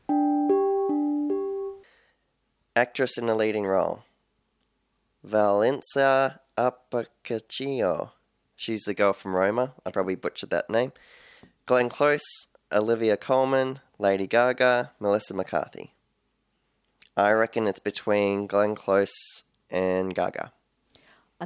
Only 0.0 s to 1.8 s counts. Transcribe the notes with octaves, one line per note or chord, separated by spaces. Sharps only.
D4 G5
G4
D4
G4